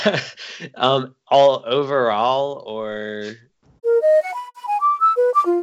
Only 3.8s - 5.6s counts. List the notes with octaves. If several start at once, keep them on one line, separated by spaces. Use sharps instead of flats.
A#4
D#5
F#5
B5
B5
G#5
D6
E6
B4
D6
F4